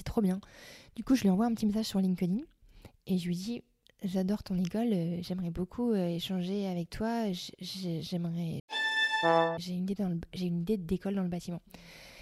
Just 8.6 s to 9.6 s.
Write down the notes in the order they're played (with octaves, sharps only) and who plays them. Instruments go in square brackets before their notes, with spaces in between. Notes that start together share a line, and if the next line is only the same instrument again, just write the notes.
[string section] A5 A6
[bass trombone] E3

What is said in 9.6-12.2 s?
j'ai une idée d'école dans le bâtiment.